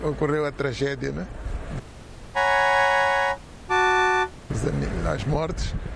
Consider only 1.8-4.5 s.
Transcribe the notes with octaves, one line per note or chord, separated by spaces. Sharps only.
C#5 F#5 G#5 A#5 B5
F#4 A5 D6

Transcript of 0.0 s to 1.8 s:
ocorreu a tragédia, né?